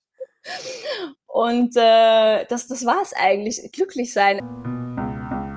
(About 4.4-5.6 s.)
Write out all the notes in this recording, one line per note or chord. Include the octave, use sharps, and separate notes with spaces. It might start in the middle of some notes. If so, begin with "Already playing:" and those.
Already playing: A#2 B3
B2
C#2
C#2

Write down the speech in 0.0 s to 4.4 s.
und äh, das, das war es eigentlich, glücklich sein.